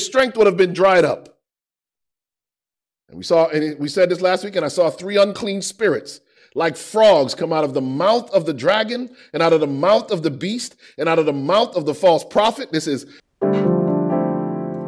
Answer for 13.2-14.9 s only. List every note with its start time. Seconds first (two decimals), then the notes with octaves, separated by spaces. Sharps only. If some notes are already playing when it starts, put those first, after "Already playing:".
13.41 D3 G3 A3 C4 E4 G4
13.64 F3
13.87 D4
14.10 D3 A3 C4 E4 G4